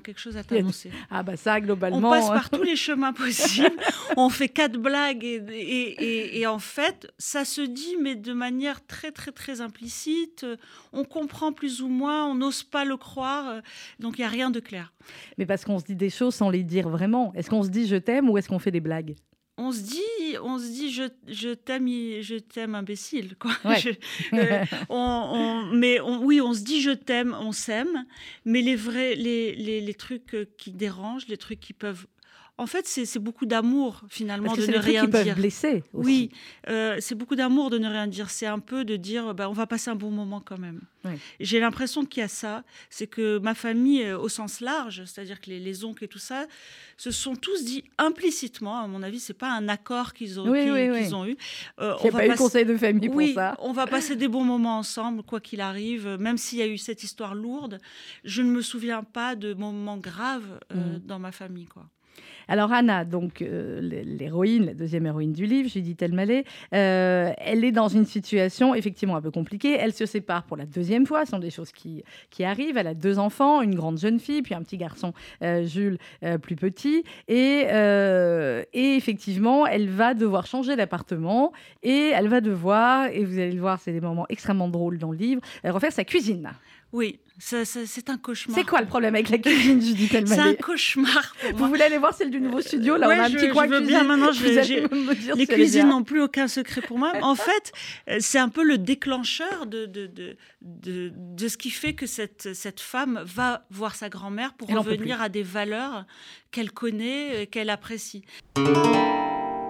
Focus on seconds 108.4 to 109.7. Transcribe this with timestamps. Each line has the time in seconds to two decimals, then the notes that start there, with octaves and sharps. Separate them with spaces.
108.56 C#3
108.65 D3
108.75 E4
108.84 A#3
108.93 G3